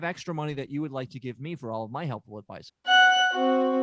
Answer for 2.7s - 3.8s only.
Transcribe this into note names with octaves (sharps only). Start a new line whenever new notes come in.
F#5 F#6
C4 F#4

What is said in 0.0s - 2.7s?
extra money that you would like to give me for all of my helpful advice,